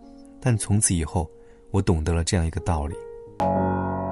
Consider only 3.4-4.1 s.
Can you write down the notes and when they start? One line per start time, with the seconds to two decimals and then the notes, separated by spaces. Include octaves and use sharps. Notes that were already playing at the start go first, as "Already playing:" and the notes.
Already playing: F#1 G#5
3.55 F#2